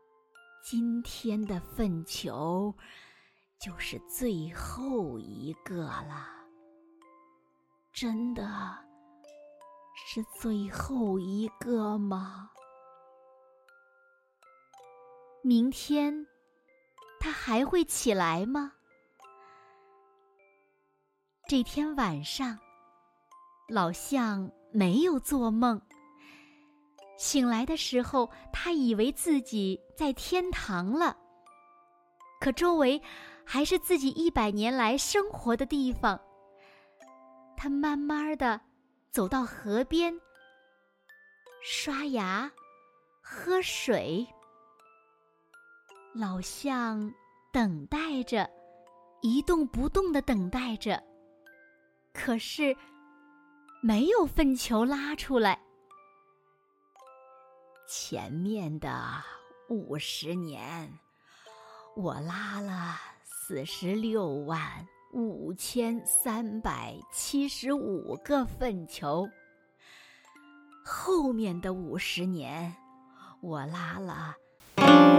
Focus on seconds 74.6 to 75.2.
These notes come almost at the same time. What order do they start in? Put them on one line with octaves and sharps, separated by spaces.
G3 C#4 F3 D4